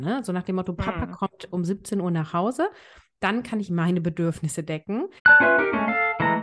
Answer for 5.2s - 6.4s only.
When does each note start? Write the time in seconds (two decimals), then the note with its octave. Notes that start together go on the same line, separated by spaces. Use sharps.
5.26 D5 A5 F#6
5.40 C#4 F4 B4 E5 F#6
5.58 D#4 G4 A#4
5.73 G#3 A3 C#4
5.88 A4 F5
6.20 E3 G#3 A3 A#5